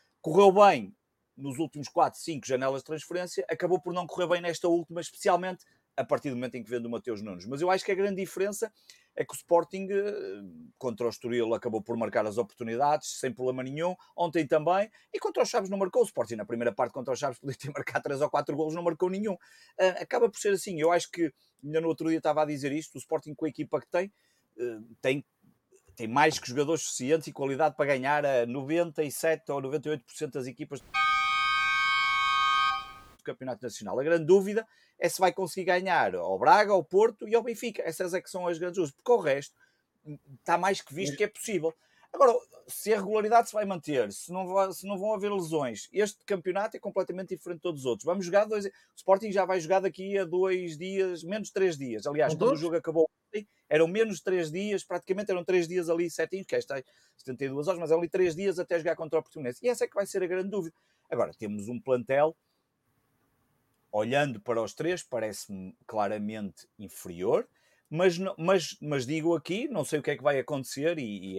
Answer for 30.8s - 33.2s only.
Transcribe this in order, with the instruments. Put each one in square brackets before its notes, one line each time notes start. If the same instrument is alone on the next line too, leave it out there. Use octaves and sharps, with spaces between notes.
[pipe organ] G5 C#6 D#6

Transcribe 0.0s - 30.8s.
Correu bem nos últimos 4, 5 janelas de transferência, acabou por não correr bem nesta última, especialmente a partir do momento em que vende o Mateus Nunes. Mas eu acho que a grande diferença é que o Sporting eh, contra o Estoril acabou por marcar as oportunidades sem problema nenhum, ontem também, e contra os Chaves não marcou, o Sporting na primeira parte contra os Chaves podia ter marcado 3 ou 4 golos, não marcou nenhum. Uh, acaba por ser assim, eu acho que, ainda no outro dia estava a dizer isto, o Sporting com a equipa que tem, uh, tem tem mais que jogadores suficientes e qualidade para ganhar a 97 ou 98% das equipas